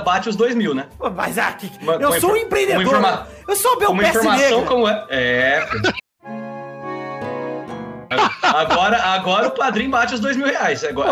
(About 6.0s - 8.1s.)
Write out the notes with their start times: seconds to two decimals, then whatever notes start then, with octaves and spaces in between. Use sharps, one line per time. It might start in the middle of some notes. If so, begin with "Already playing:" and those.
6.25 C#3 A3 F4 C#5 G#5
6.82 D#4 F#4
7.21 B3 D#4 F4 F#4 B4
7.68 D2 B2 F3 A#3 E4 G#5